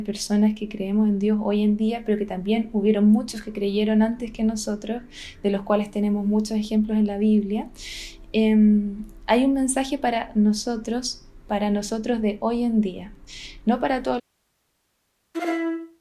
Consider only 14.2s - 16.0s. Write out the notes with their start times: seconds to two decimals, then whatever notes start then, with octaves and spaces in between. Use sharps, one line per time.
15.35 E4
15.40 F5
15.46 E4